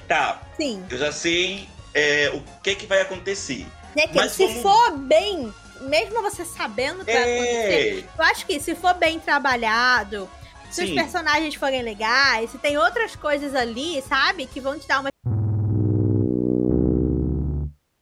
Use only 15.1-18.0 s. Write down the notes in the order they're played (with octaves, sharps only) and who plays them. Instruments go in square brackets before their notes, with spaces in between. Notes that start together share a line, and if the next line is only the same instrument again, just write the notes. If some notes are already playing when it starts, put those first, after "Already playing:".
[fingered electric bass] G#2 B2
[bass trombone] B1
[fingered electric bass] D2 C4